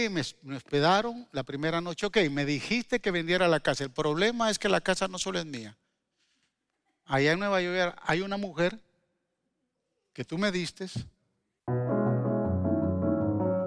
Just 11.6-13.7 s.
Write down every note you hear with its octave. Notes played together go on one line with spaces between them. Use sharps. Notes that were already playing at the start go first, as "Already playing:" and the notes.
B2
G#3 C#4 E4
B2
G#3 C#4 E4
F#2
D#3 A3 C#4 E4
F#2
D#3 A3 C#4 E4
G#2
F#3 C#4